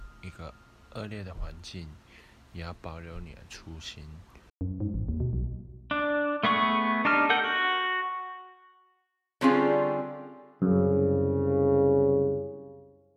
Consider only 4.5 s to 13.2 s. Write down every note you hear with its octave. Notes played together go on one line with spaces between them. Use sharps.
F#2
G#2
A1
D#2
B2
B1
D4
A3 B3 G#4 C#6
D4 D#4 G4 A5 F6
A4 A#4 F#5 G6
F#4
D3 G3 C4 C#4 F4 G#4
C2 F#2 C#3